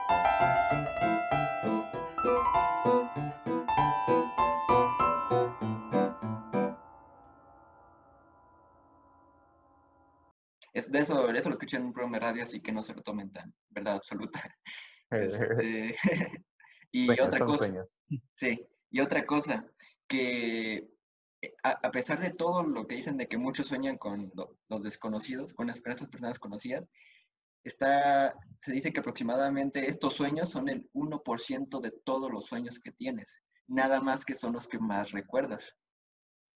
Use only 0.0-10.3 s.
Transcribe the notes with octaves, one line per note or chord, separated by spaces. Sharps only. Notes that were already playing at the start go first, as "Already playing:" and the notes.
Already playing: G5 B5
F2 F5 A5
E5 G5
C3 F3 F5 A5
F5
D3 E5
E5
E5
F3 A3 E4 F5
D3 E5 G5
F3 A3 E4
E3
E6
B3 F4 B4 D6
C6
B5
E3 F5 A5
B3 F4 B4
D3
F3 B3 E4 B4
A5
D3 G5 B5
F3 B3 E4 B4
E2 A5 C6
B2 B3 F4 B5 D6
E2 C6 E6
B2 B3 F4
A2
E3 G3 B3 D4
A2
E3 G3 B3 D4